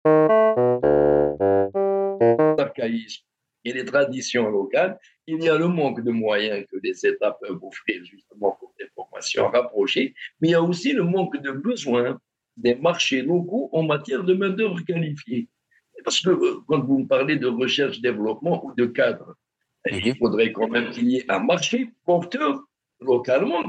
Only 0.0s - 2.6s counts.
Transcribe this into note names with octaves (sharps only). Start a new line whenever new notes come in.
D#3
A3
B2
D2
G2
G3
A#2
D#3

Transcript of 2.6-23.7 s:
archaïsmes et les traditions locales. Il y a le manque de moyens que les États peuvent offrir justement pour des formations rapprochées. Mais il y a aussi le manque de besoins des marchés locaux en matière de main-d'œuvre qualifiée. Parce que euh, quand vous me parlez de recherche-développement ou de cadre, mhm. il faudrait quand même qu'il y ait un marché porteur localement